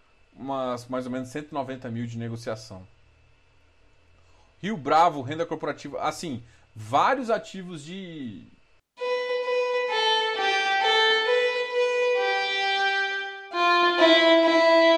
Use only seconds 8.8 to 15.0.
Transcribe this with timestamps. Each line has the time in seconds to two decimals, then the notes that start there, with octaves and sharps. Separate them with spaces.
8.99 B4
9.44 B4
9.90 A4
10.36 G4
10.81 A4
11.26 B4
11.72 B4
12.17 G4
13.53 F4
13.99 E4
14.44 E4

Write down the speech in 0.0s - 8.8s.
mas mais ou menos 190 mil de negociação. Rio Bravo, renda corporativa. Assim, vários ativos de,